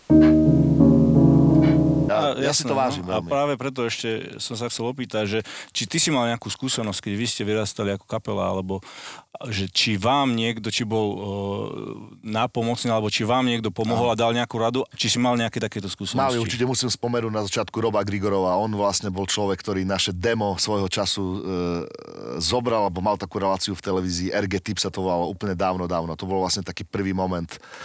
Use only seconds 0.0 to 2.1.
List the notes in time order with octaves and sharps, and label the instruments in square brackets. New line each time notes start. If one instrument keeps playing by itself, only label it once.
[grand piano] D#2 [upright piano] D#4
[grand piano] C#3 E3
[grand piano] D#2 [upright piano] C#4
[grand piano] C#3 E3
[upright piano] D#4